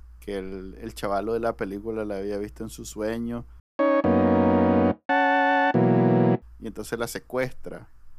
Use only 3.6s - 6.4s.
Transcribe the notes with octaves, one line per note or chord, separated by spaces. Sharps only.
C#4 D#4 C#5
F#2 A#3 B3 C#4 D#4
C#4 F#5 A5
B2 E3 F#3 A#3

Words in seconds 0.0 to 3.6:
que el, el chavalo de la película la había visto en su sueño